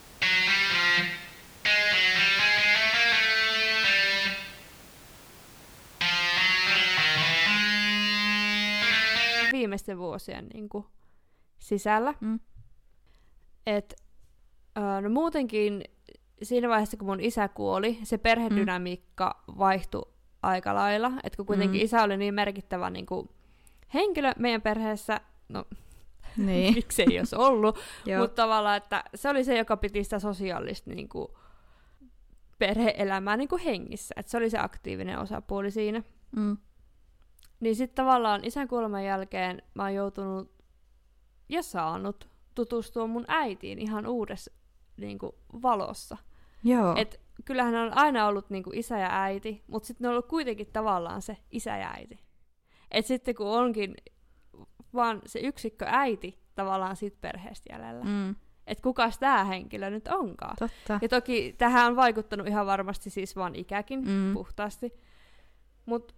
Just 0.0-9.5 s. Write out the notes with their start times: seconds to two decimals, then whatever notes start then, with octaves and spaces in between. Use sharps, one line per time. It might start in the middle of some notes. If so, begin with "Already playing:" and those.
0.23 F#3
0.47 G3
0.70 F3
1.67 G#3
1.92 F#3
2.16 G3
2.40 G#3
2.58 G#3
2.75 A3
2.94 A#3
3.13 A3
3.85 G3
6.02 F3
6.38 F#3
6.67 G3
6.74 F#3
6.98 D#3
7.18 D#3
7.23 E3
7.47 G#3
8.82 A#3
8.92 A3
9.16 A#3